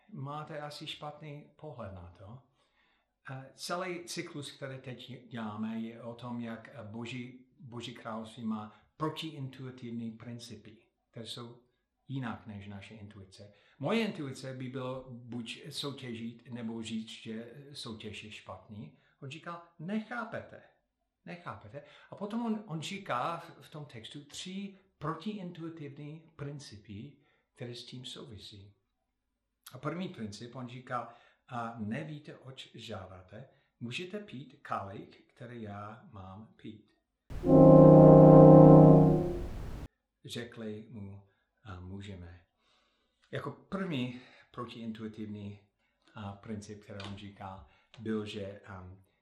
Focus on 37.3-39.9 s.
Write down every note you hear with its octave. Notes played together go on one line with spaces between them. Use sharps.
F#2 D#3 C4 F4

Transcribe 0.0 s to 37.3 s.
máte asi špatný pohled na to. A celý cyklus, který teď děláme, je o tom, jak Boží, Boží království má protiintuitivní principy, které jsou jinak než naše intuice. Moje intuice by bylo buď soutěžit, nebo říct, že soutěž je špatný. On říkal, nechápete, nechápete. A potom on, on říká v, v tom textu tři protiintuitivní principy, které s tím souvisí. A první princip, on říká, a nevíte, oč žádáte, můžete pít kalich, který já mám pít.